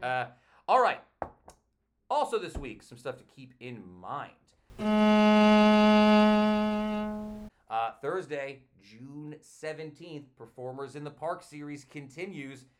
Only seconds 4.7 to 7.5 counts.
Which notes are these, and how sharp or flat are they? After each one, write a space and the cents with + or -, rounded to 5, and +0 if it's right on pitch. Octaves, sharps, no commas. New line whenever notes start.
G#3 +35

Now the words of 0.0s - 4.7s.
Uh, all right. Also, this week, some stuff to keep in mind.